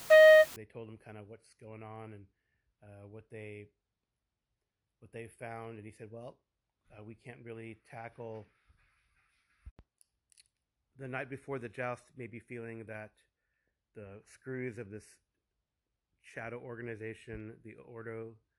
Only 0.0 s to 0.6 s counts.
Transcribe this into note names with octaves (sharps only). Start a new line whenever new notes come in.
D#5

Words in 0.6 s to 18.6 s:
They told him kind of what's going on and uh, what they what they found, and he said, "Well, uh, we can't really tackle." The night before the joust, maybe feeling that the screws of this shadow organization, the Ordo